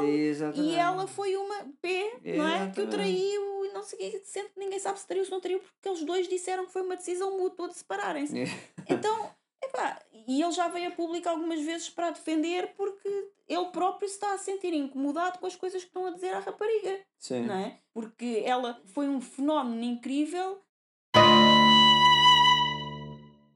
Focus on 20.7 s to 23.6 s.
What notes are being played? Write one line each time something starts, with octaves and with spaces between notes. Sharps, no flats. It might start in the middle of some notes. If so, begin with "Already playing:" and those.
D2 F4 D#5 B5